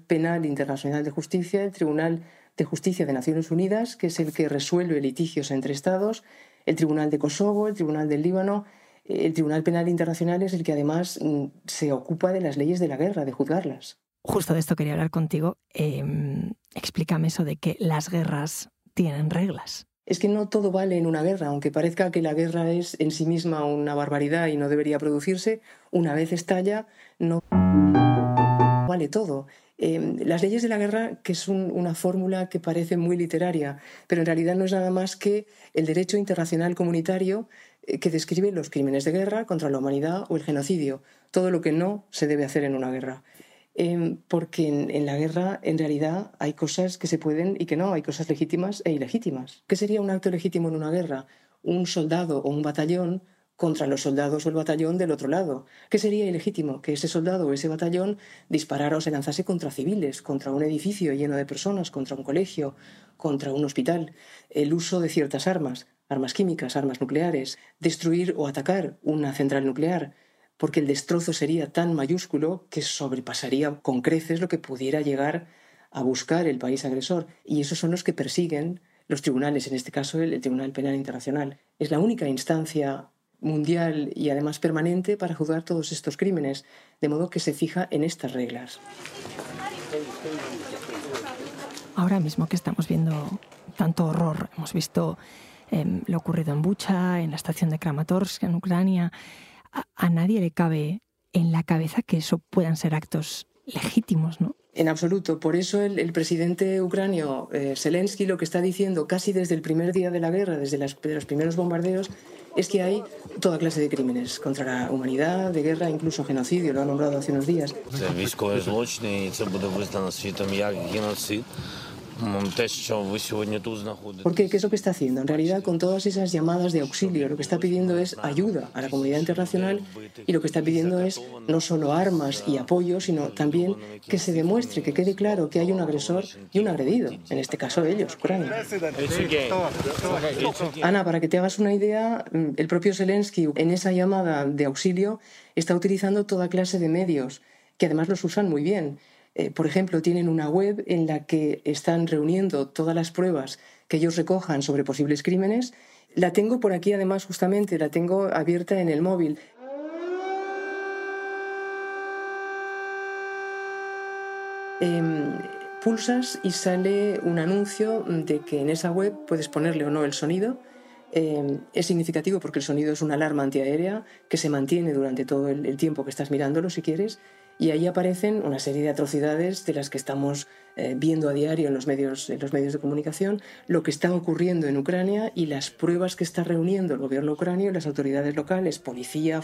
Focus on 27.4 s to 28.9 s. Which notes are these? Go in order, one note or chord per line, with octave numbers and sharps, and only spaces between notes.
F#2
D3
B2 G5
B2
B2 A5
B2 A5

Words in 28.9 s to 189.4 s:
vale todo. Em, las leyes de la guerra, que es una fórmula que parece muy literaria, pero en realidad no es nada más que el derecho internacional comunitario eh, que describe los crímenes de guerra contra la humanidad o el genocidio, todo lo que no se debe hacer en una guerra. Em, porque en, la guerra, en realidad, hay cosas que se pueden y que no, hay cosas legítimas e ilegítimas. ¿Qué sería un acto legítimo en una guerra? Un soldado o un batallón contra los soldados o el batallón del otro lado. ¿Qué sería ilegítimo? Que ese soldado o ese batallón disparara o se lanzase contra civiles, contra un edificio lleno de personas, contra un colegio, contra un hospital. El uso de ciertas armas, armas químicas, armas nucleares, destruir o atacar una central nuclear, porque el destrozo sería tan mayúsculo que sobrepasaría con creces lo que pudiera llegar a buscar el país agresor. Y esos son los que persiguen los tribunales, en este caso el, Tribunal Penal Internacional. Es la única instancia mundial y además permanente para juzgar todos estos crímenes, de modo que se fija en estas reglas. Ahora mismo que estamos viendo tanto horror, hemos visto em, lo ocurrido en Bucha, en la estación de Kramatorsk, en Ucrania, a nadie le cabe en la cabeza que eso puedan ser actos legítimos, ¿no? En absoluto. Por eso el, presidente ucranio eh, Zelensky lo que está diciendo casi desde el primer día de la guerra, desde los primeros bombardeos, es que hay toda clase de crímenes contra la humanidad, de guerra, incluso genocidio, lo ha nombrado hace unos días. ¿Por qué? ¿Qué es lo que está haciendo? En realidad, con todas esas llamadas de auxilio, lo que está pidiendo es ayuda a la comunidad internacional y lo que está pidiendo es no solo armas y apoyo, sino también que se demuestre, que quede claro que hay un agresor y un agredido, en este caso ellos, Ucrania. Ana, para que te hagas una idea, el propio Zelensky en esa llamada de auxilio está utilizando toda clase de medios que además los usan muy bien. Eh, por ejemplo, tienen una web en la que están reuniendo todas las pruebas que ellos recojan sobre posibles crímenes. La tengo por aquí, además, justamente, la tengo abierta en el móvil. Em, pulsas y sale un anuncio de que en esa web puedes ponerle o no el sonido. Em, es significativo porque el sonido es una alarma antiaérea que se mantiene durante todo el tiempo que estás mirándolo, si quieres, y ahí aparecen una serie de atrocidades de las que estamos eh, viendo a diario en los, medios, en los medios de comunicación, lo que está ocurriendo en Ucrania y las pruebas que está reuniendo el gobierno ucranio, las autoridades locales, policía,